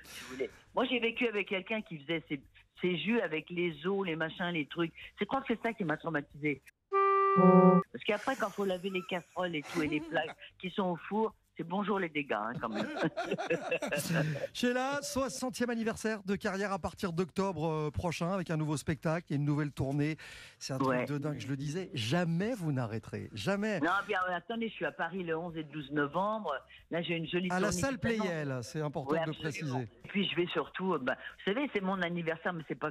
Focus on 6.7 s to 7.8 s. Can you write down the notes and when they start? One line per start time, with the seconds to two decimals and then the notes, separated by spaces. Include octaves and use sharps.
6.91 G4
7.38 F3 F#3